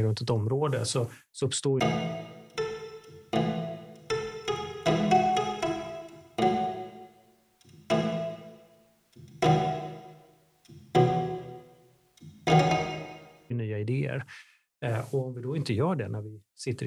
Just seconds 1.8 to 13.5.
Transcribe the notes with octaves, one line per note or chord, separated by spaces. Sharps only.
A2 E3 D#4
A4
A2 E3
A4
G#4
G#2 E3 E4
F#4
G#4
E4
A2 F#3
A2 E3 E4
F#2 D#3 F#3 E4
E2 B2 F#3
E2 D#3 F#3 D#4
C#4
D#4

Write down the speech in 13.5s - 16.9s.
ju nya idéer. Eh, och om vi då inte gör det när vi sitter